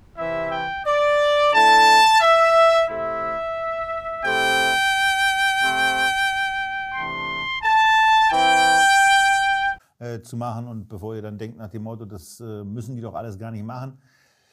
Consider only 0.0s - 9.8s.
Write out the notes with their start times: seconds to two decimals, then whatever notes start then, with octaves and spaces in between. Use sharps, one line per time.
0.18 C3 E3 C4 E4 E5
0.52 G5
0.85 D5
1.53 D3 A3 E4 A5
2.21 E5
2.88 C3 A3 C4 E4 E5
4.24 C3 A3 C4 E4 G5
5.59 C3 A3 C4
6.95 C3 E3 A3 D4 C6
7.62 A5
8.30 E3 C4 E4 G5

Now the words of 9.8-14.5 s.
äh, zu machen und bevor ihr dann denkt nach dem Motto, das äh, müssen die doch alles gar nicht machen,